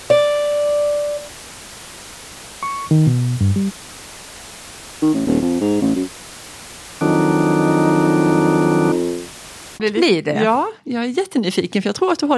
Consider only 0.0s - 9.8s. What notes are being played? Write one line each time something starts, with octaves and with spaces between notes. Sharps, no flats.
D5
C#6
D#3
B2
G2
G3
D#3
A1
D#1
F2
G#2
A1
F#2
F2 D#3 F#3 D4 D#4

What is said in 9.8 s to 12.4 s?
blir blir, det. Ja, jag är jättenyfiken för jag tror att du har